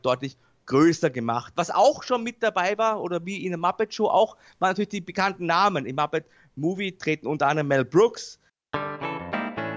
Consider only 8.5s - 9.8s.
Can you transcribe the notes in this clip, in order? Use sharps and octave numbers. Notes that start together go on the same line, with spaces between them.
D3 G3
C#3 E3 A4
F2
G3 G#3 A#3 C4 D#4 E4
A2 E3 A3 C#4 D4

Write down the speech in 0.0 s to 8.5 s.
deutlich größer gemacht. Was auch schon mit dabei war, oder wie in der Muppet Show auch, waren natürlich die bekannten Namen. Im Muppet Movie treten unter anderem Mel Brooks,